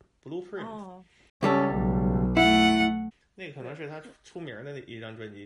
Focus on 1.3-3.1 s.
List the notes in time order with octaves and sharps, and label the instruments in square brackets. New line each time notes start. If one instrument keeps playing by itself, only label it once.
[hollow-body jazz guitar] C#2 G3 A4 [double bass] C#4
[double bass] B1
[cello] A3 F#5 [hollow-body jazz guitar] E4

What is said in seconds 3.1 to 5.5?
那可能是他出名的那一张专辑。